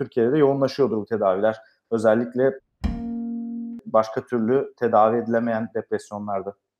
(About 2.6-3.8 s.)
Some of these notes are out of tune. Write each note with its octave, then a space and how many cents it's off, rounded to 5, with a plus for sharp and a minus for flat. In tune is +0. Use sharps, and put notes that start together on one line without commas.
A#3 +0 C#4 +0